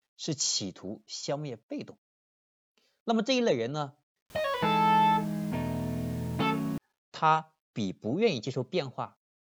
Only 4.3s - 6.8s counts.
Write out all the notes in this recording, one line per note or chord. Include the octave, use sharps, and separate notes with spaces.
D#5
C#5
B4
E3 G#3 D#4 G#4 A4
E2 B2 A3 D#4
D#3 F#3 A3 C#4 A4